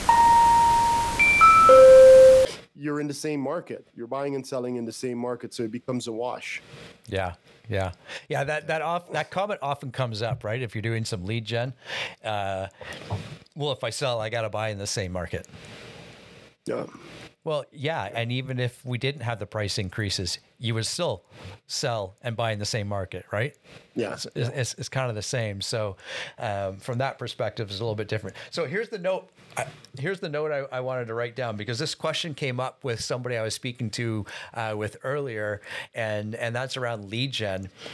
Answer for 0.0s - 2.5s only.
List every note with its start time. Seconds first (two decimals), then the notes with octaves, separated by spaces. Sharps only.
0.09 A#5
1.19 D7
1.41 E6
1.69 C5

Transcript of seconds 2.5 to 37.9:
you're in the same market. You're buying and selling in the same market, so it becomes a wash. Yeah, yeah, yeah. That that off that comment often comes up, right? If you're doing some lead gen, uh, well, if I sell, I got to buy in the same market. Yeah. Well, yeah, and even if we didn't have the price increases, you would still sell and buy in the same market, right? Yeah, it's, it's, it's kind of the same. So, um, from that perspective, it's a little bit different. So here's the note. here's the note I, I, wanted to write down because this question came up with somebody I was speaking to uh, with earlier, and and that's around lead gen.